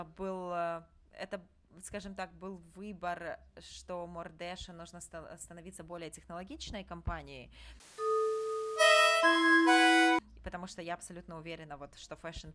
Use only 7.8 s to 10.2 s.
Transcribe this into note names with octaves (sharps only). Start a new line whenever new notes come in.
A4 D#6
D#5 E5 B5
E4 C6 G#6
B4 F#5